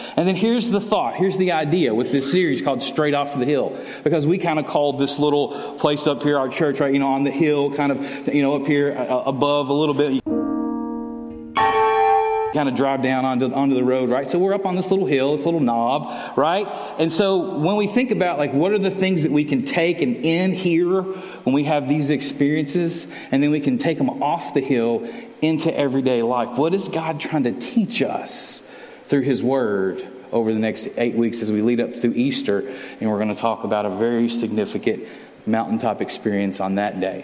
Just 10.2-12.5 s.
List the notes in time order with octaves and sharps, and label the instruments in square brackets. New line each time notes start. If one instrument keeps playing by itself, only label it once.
[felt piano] A#3 C#4 D#4
[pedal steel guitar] A4 C#6 [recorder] G5 [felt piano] A5 A6 A#6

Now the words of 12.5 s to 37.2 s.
kind of drive down onto, onto the road, right? So we're up on this little hill, this little knob, right? And so when we think about, like, what are the things that we can take and in here when we have these experiences, and then we can take them off the hill into everyday life? What is God trying to teach us through His Word? Over the next eight weeks as we lead up through Easter, and we're going to talk about a very significant mountaintop experience on that day.